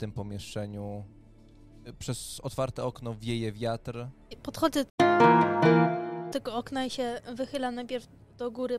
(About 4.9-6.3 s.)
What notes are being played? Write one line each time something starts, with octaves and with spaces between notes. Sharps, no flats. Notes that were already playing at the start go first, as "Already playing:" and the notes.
G#2 F4
E3 A#3
G#2
E3 A#3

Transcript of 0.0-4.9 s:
tym pomieszczeniu. Przez otwarte okno wieje wiatr. Podchodzę do